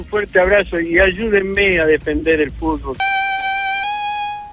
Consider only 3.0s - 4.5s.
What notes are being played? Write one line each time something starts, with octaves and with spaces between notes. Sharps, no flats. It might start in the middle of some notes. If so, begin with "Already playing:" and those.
Already playing: G5
G5
G#5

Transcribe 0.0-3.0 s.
un fuerte abrazo y ayúdenme a defender el fútbol.